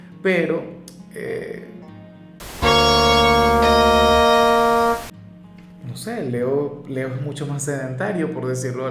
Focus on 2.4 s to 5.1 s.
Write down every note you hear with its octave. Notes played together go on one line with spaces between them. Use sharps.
D2 A#3 C#5 C#6
D#5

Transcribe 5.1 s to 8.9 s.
no sé, Leo, Leo es mucho más sedentario, por decirlo de